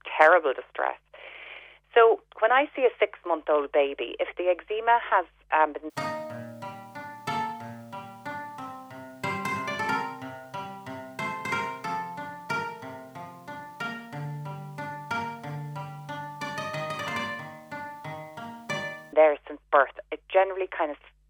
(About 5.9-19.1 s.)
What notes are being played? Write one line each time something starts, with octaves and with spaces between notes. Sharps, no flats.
A#3 D#4
A#2
G3
D4
A#3 A4
A#2
G3
D4
C4
C3
G3 C5
C5
C3
D5
A4
C4 A#4
C3
G3
C3
A3 C5
C5
C3 A#4
F3 A4
D4
A3 A#4
C3
F3
D4
A#3 A#4
D3
G3
D4
A#3 A#4
D3
G3
D4
D4 D5
D#5
D#3 D#5
D#5
D5
A#3 C5
D5
D#3
D4
D#3
A#3
D#3 D5